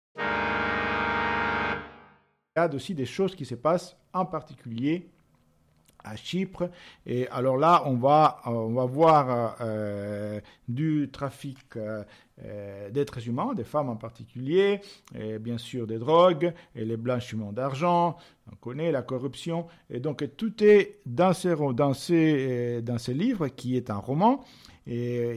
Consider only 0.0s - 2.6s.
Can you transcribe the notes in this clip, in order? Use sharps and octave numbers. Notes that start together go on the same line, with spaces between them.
D2 G2 G#3 A#3 D#4